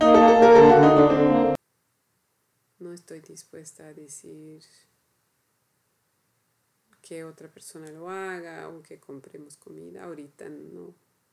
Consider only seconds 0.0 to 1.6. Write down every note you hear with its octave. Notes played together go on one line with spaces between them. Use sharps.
A#3 D#4
A#3 A4
A4
A#3
A#4
D3 A4
D3 F#4
D#4
D3
D4
D3 C4
A#3